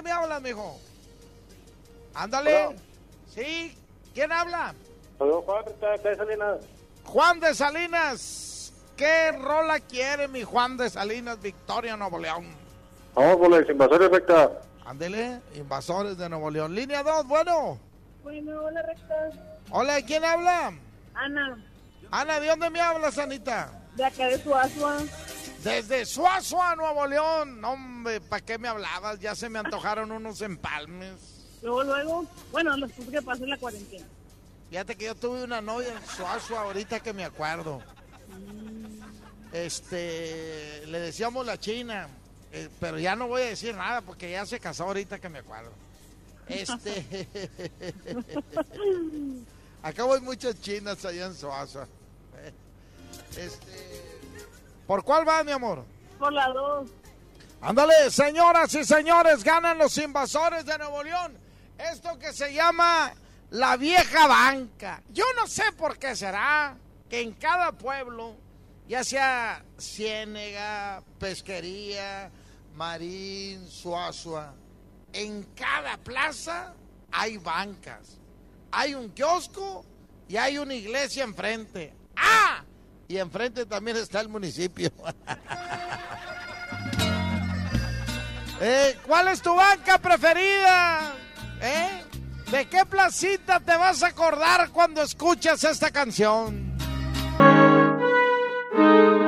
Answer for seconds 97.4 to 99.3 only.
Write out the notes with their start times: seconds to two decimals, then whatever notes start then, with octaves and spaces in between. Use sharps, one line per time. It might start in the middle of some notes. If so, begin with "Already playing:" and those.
Already playing: D#3 G#3 C#4 C#5
98.00 B4
98.72 G#3 D#4 A4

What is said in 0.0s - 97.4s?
me hablas, mijo? Ándale. Hola. Sí, ¿quién habla? Soy Juan de Salinas. Juan de Salinas. ¿Qué rola quiere mi Juan de Salinas, Victoria, Nuevo León? Vamos por los invasores recta. Ándele, invasores de Nuevo León. Línea 2, bueno. Bueno, hola, recta. Hola, ¿quién habla? Ana, Ana, ¿de dónde me hablas, Anita? de acá de Suazua. Desde Suazua, Nuevo León. No, Hombre, ¿para qué me hablabas? Ya se me antojaron unos empalmes. Luego, luego, bueno, después que pasó la cuarentena. Fíjate que yo tuve una novia en Suazua ahorita que me acuerdo. Este, le decíamos la China, eh, pero ya no voy a decir nada porque ya se casó ahorita que me acuerdo. Este, acá hay muchas chinas allá en Suazua. Este, ¿por cuál va, mi amor? Por la dos. Ándale, señoras y señores, ganan los invasores de Nuevo León. Esto que se llama la vieja banca. Yo no sé por qué será que en cada pueblo, ya sea Ciénega, Pesquería, Marín, Suazua, en cada plaza hay bancas. Hay un kiosco y hay una iglesia enfrente. ¡Ah! Y enfrente también está el municipio. Eh, ¿Cuál es tu banca preferida? ¿Eh? ¿De qué placita te vas a acordar cuando escuchas esta canción?